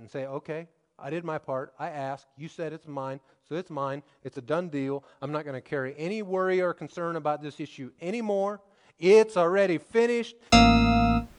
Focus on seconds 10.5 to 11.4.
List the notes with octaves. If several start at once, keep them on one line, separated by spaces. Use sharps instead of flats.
A1 A#3 F5 D#6 E6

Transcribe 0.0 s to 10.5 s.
and say, okay, I did my part. I asked. You said it's mine, so it's mine. It's a done deal. I'm not going to carry any worry or concern about this issue anymore. It's already finished.